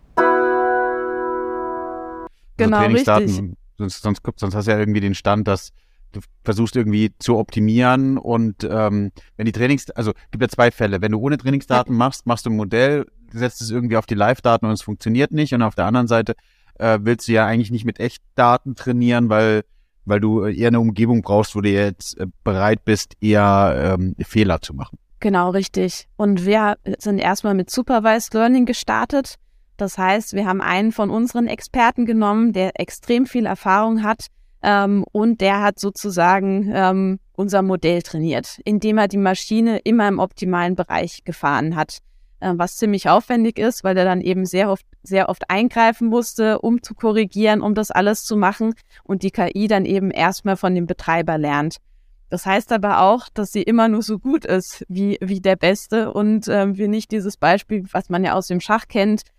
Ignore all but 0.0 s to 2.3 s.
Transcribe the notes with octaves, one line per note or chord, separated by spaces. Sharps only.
B3 E4 F#4 B4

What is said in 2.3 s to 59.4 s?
Also genau richtig. Sonst, sonst, sonst hast du ja irgendwie den Stand, dass du versuchst irgendwie zu optimieren und ähm, wenn die Trainings, also gibt ja zwei Fälle. Wenn du ohne Trainingsdaten machst, machst du ein Modell, setzt es irgendwie auf die Live-Daten und es funktioniert nicht. Und auf der anderen Seite äh, willst du ja eigentlich nicht mit Echtdaten trainieren, weil weil du eher eine Umgebung brauchst, wo du jetzt äh, bereit bist, eher ähm, Fehler zu machen. Genau, richtig. Und wir sind erstmal mit Supervised Learning gestartet. Das heißt, wir haben einen von unseren Experten genommen, der extrem viel Erfahrung hat ähm, und der hat sozusagen ähm, unser Modell trainiert, indem er die Maschine immer im optimalen Bereich gefahren hat. Äh, was ziemlich aufwendig ist, weil er dann eben sehr oft, sehr oft eingreifen musste, um zu korrigieren, um das alles zu machen und die KI dann eben erstmal von dem Betreiber lernt. Das heißt aber auch, dass sie immer nur so gut ist wie, wie der Beste und ähm, wir nicht dieses Beispiel, was man ja aus dem Schach kennt,